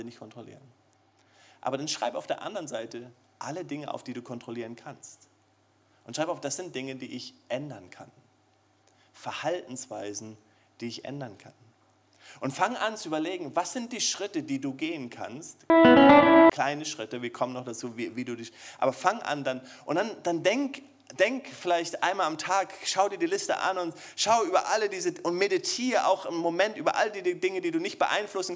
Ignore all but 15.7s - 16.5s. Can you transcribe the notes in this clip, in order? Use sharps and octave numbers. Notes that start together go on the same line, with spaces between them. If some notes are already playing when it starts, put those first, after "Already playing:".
Already playing: E4
B3
C#4
D4
E4